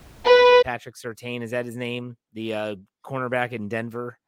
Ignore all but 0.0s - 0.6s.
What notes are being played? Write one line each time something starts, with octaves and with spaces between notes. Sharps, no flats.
B4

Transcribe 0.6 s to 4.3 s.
Patrick Surtain is that his name? The uh, cornerback in Denver.